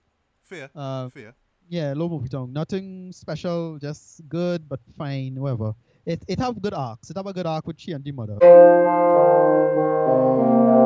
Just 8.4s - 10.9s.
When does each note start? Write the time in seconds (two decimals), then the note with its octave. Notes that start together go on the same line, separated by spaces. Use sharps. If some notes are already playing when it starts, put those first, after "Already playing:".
Already playing: F3 C5
8.53 D#4
8.84 F3
9.14 D#3
9.45 D#4
9.76 D#3
10.06 C3
10.37 A#3
10.67 C3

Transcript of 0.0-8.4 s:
fair, Uh, fair. yeah, low movie tongue. Nothing special, just good, but fine. Whatever. It it have good arcs. It have a good arc with she and the mother.